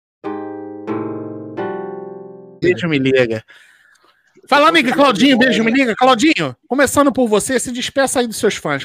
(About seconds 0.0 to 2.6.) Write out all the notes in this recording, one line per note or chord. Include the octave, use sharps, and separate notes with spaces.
G#2 G4 D#5
A2 C3 D#3 G#3
F3 G3 F#4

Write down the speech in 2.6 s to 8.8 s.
Beijo, me liga. Fala, amiga, Claudinho, beijo, me liga. Claudinho, começando por você, se despeça aí dos seus fãs.